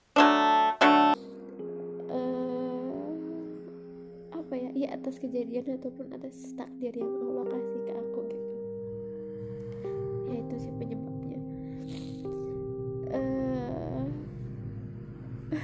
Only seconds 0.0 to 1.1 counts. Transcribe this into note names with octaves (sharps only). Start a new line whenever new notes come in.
F#3 A3 D4
D3 F#3 A3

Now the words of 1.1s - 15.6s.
Uh, apa ya? Ya atas kejadian ataupun atas takdir yang Allah kasih ke aku gitu. Ya itu sih penyebabnya. Uh,